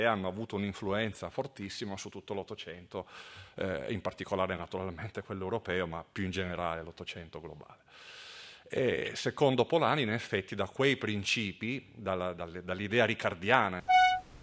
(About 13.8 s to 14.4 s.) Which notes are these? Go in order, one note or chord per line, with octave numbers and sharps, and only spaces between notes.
F#5